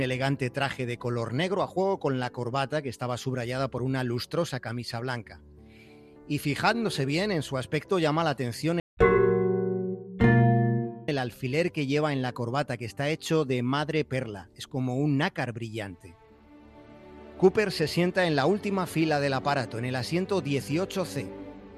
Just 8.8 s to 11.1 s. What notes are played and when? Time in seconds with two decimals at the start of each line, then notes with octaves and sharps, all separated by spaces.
9.00 A#2 F#3 F#4 G4 A#4
10.21 B2 G#3 A#3 F4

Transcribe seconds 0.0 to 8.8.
elegante traje de color negro a juego con la corbata que estaba subrayada por una lustrosa camisa blanca. Y fijándose bien en su aspecto llama la atención